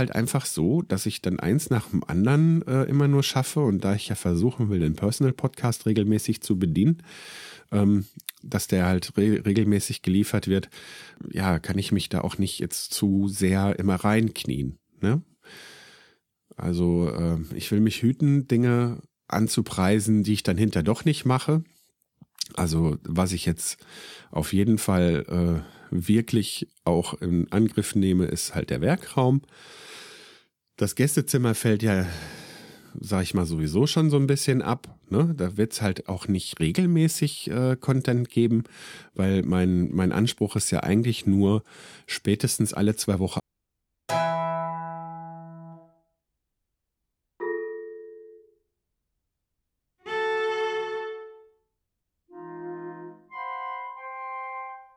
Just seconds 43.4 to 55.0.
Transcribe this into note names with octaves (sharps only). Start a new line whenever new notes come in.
E3 E5
F4 G#4 A4 A#6
F#4 A4
E3 G#3 C4 D#4 F4
C5 F5 F#5 B5 C6
C5 G5 C6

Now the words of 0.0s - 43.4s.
halt einfach so, dass ich dann eins nach dem anderen äh, immer nur schaffe und da ich ja versuchen will, den Personal Podcast regelmäßig zu bedienen, ähm, dass der halt re regelmäßig geliefert wird, ja, kann ich mich da auch nicht jetzt zu sehr immer reinknien. Ne? Also äh, ich will mich hüten, Dinge anzupreisen, die ich dann hinter doch nicht mache. Also was ich jetzt auf jeden Fall äh, wirklich auch in Angriff nehme, ist halt der Werkraum. Das Gästezimmer fällt ja, sag ich mal, sowieso schon so ein bisschen ab. Ne? Da wird's halt auch nicht regelmäßig äh, Content geben, weil mein, mein Anspruch ist ja eigentlich nur, spätestens alle zwei Wochen